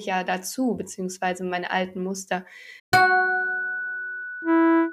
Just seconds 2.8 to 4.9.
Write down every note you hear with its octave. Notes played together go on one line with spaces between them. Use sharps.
F#4 F#6
E4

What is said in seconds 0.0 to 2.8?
ja dazu, beziehungsweise meine alten Muster.